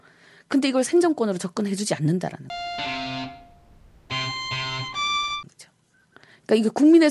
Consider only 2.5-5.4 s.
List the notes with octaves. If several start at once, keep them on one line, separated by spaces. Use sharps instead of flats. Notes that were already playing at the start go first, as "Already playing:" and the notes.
Already playing: F5
D3
C3
C3 C6
C3
D6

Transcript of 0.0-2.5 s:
근데 이걸 생존권으로 접근해주지 않는다라는